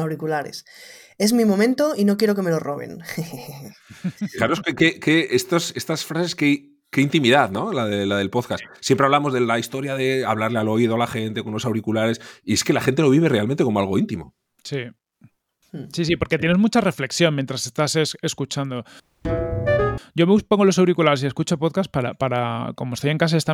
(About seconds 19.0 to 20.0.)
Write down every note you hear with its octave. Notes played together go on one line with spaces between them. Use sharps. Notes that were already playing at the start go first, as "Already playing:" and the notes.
G2 A#2 E3 D#4
F#2 F4
G2 B2
F#2 B2 F#4 D5 F5
C#2 A#2 G3 C#4 G#4